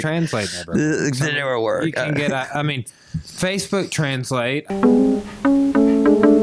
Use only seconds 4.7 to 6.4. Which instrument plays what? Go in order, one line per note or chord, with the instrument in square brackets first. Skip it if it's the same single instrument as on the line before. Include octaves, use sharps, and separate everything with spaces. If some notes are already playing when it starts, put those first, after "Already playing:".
Already playing: [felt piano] G3
[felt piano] G#3 [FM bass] B3
[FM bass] C4
C#4
[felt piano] A3 [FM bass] C#4
[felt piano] G#3 [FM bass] D4
[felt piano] A3 [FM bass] D4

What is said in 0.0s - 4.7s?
Translate never. they never work. You can get. I I mean, Facebook Translate.